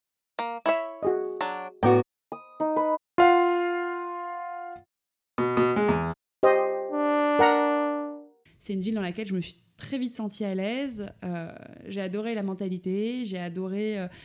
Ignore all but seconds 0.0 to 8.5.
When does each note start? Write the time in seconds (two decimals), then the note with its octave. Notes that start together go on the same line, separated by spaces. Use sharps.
0.39 A#3
0.66 E4 C#5 E5
1.03 F#4 G#4 D#5
1.41 F#3 D4
1.83 A2 B3 F#4 D5 G5 A#5 D6
2.32 D#6
2.60 D#4
2.76 B4
3.18 F4 F5 F#5
5.38 B2
5.57 B2
5.76 G#3
5.88 E2
6.43 G4 C5 D#5
6.92 D4
7.39 A#4 F#5 A#5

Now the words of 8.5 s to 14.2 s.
C'est une ville dans laquelle je me suis très vite senti à l'aise. Euh, j'ai adoré la mentalité, j'ai adoré